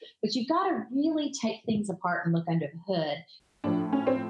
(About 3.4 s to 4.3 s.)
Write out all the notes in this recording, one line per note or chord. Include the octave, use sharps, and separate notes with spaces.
A2 F3 D4
C#4
C4